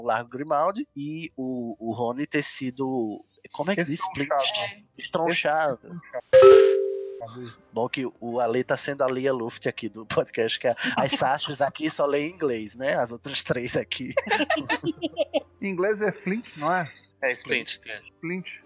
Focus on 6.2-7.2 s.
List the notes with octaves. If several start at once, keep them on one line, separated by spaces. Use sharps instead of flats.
C5
G4
A4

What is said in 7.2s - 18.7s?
Isso. Bom que o Ale tá sendo a Lia Luft aqui do podcast, que a- as Sachos aqui só lê em inglês, né? As outras três aqui. Em inglês é Flint, não é? É, Splint. É. Flint?